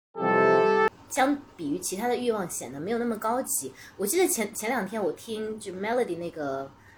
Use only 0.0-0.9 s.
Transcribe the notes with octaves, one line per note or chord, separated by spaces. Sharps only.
F2 C3 E3 G3 G4 A4